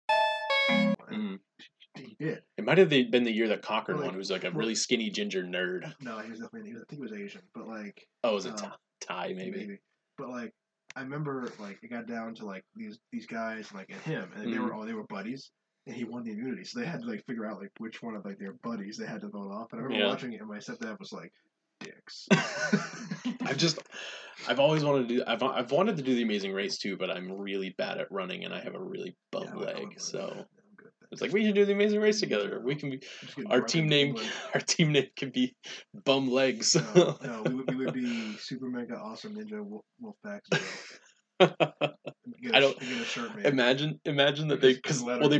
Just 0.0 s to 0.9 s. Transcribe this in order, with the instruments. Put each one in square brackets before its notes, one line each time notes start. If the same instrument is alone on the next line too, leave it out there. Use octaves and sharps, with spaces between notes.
[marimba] D#5 E5 [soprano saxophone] A5
[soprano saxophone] C#5
[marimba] F3 G#3 B3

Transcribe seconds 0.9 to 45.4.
one." Mm. He did. It might have been the year that Cochran like, won, who was like a really skinny ginger nerd. No, he was definitely. He was, I think he was Asian, but like Oh, was it Uh, Ty, Ty maybe? But like, I remember like it got down to like these these guys like and him, and they Mhm. were oh they were buddies, and he won the immunity, so they had to like figure out like which one of like their buddies they had to vote off. And I remember Yeah. watching it, and my stepdad was like, "Dicks." I've just, I've always wanted to do. I've I've wanted to do the Amazing Race too, but I'm really bad at running, and I have a really bum Yeah, I would- I would leg. So for that. I'm good it's like we should do the Amazing Race together. We can be our team name. like- Our team name can be Bum Legs. No, no, we would, we would be super mega awesome ninja wolf, wolf pack zero. Get a I don't- sh- get a shirt imagine, imagine that they Because- well they